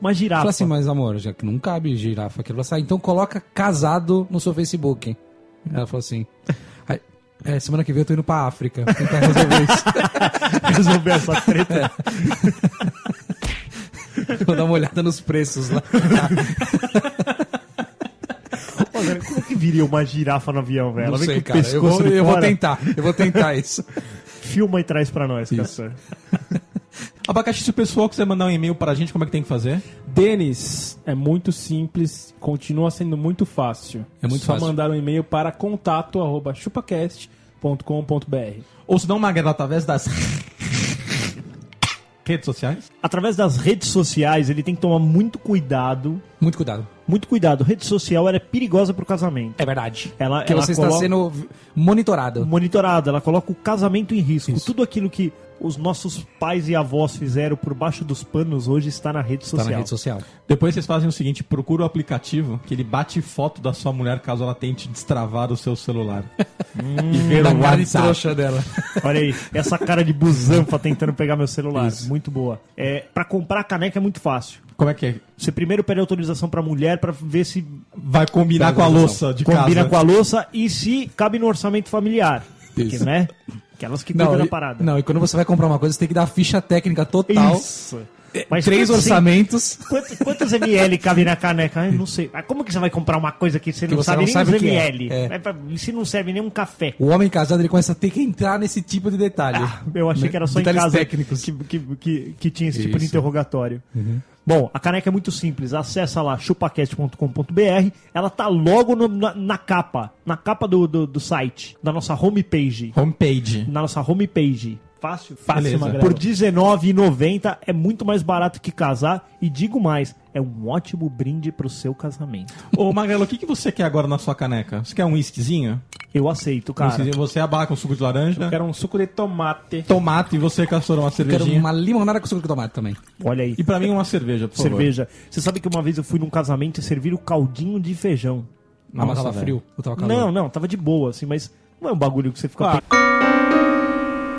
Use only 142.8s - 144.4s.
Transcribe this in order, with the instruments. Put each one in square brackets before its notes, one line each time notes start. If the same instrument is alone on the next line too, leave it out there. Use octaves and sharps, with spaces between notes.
[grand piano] B3 C#4 [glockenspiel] D6 F6 A#6 C#7
[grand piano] C4 D4
C#4 D#4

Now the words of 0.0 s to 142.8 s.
Uma girafa. Falei assim, mas amor, já que não cabe girafa aqui. Ela falou assim, ah, então coloca casado no seu Facebook. Ela falou assim. "Ai, é, semana que vem eu tô indo pra África. Tentar resolver isso. resolver essa treta. Vou dar uma olhada nos preços lá. Olha, como que viria uma girafa no avião, velho? Não Ela sei, cara. Eu vou, eu vou tentar. Eu vou tentar isso. Filma e traz pra nós, Castor. Abacaxi, se o pessoal quiser mandar um e-mail pra gente, como é que tem que fazer? Denis, é muito simples, continua sendo muito fácil. É muito Só fácil. mandar um e-mail para contato arroba chupacast.com.br. Ou se não, Magrela, através das redes sociais. Através das redes sociais, ele tem que tomar muito cuidado. Muito cuidado. Muito cuidado. Rede social ela é perigosa pro casamento. É verdade. Ela, Porque ela você coloca- está sendo monitorado. monitorada, ela coloca o casamento em risco. Isso. Tudo aquilo que os nossos pais e avós fizeram por baixo dos panos hoje está na rede Está social. na rede social. Depois vocês fazem o seguinte, procura o aplicativo que ele bate foto da sua mulher caso ela tente destravar o seu celular. e ver o WhatsApp. trouxa dela. Olha aí, essa cara de busanfa tentando pegar meu celular. Muito boa. É, para comprar caneca é muito fácil. Como é que é? Você primeiro pede autorização pra mulher pra ver se Vai combinar com a louça de combina casa. com a louça e se cabe no orçamento familiar. Porque, Isso. né? Aquelas que cuidam Não, da parada. não, e quando você vai comprar uma coisa, você tem que dar a ficha técnica total. Isso. Mas Três quantos- orçamentos. Quantos, quantos ml cabe na caneca? Ai, não sei. Mas como que você vai comprar uma coisa que você não você sabe não nem sabe os que é. ml? É. É pra- e se não serve nem um café? O homem casado, ele começa a ter que entrar nesse tipo de detalhe. Ah, eu achei que era só em Detalhes casa técnicos. Que, que, que, que tinha esse tipo de Isso. Uhum. Bom, a caneca é muito simples. Acessa lá chupacast.com.br. Ela tá logo no- na, na capa. Na capa do, do, do site. Da nossa homepage. Homepage. Na nossa homepage. Fácil? Fácil, Beleza. Magrelo. Por R$19,90 é muito mais barato que casar. E digo mais, é um ótimo brinde pro seu casamento. Ô, Magrela, o que, que você quer agora na sua caneca? Você quer um whiskyzinho? Eu aceito, cara. whiskyzinho? Você abaca um suco de laranja, Quero um suco de tomate. tomate e você, Castor, uma Quero cervejinha. uma limonada com suco de tomate também. Olha aí. E pra mim uma cerveja, por favor. Cerveja. Você sabe que uma vez eu fui num casamento e serviram caldinho de feijão. Ah, mas Nossa, tava velho. frio. Eu tava calor. Não, não, tava de boa, assim, mas não é um bagulho que você fica Claro,